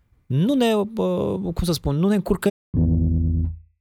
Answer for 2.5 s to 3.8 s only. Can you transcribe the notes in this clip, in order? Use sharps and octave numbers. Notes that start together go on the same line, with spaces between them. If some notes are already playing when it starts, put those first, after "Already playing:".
G#1 E2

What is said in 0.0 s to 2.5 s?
nu ne, cum să spun, nu ne încurcă